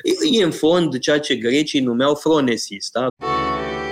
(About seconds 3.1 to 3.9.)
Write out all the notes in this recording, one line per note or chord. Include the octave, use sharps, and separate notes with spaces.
D2 C#3 E3 F#4 A4
G4